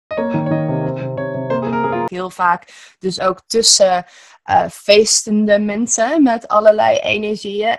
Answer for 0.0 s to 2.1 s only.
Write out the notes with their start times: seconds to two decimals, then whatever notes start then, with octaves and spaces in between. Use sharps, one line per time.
0.11 D#5
0.17 A#3 C#5
0.34 D#3
0.46 C#5
0.51 D#3 D#5
0.68 C3
0.84 C4
1.01 C3
1.17 C3 C#5
1.34 C3
1.50 A#3 C5
1.62 G#4
1.67 A#3
1.73 A#4
1.83 A#3 G#4
1.92 F4